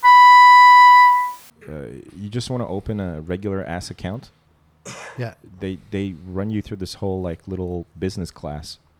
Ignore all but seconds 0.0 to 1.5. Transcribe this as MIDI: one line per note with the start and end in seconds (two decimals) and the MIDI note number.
0.05 1.32 83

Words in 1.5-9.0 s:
uh, you just want to open a regular ass account. yeah. They they run you through this whole like little business class,